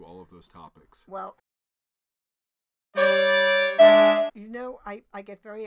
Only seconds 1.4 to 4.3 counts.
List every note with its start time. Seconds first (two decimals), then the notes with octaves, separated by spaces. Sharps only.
2.97 G3 C#5 D5
3.79 G#3 D4 E5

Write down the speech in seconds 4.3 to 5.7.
you know, I, I get very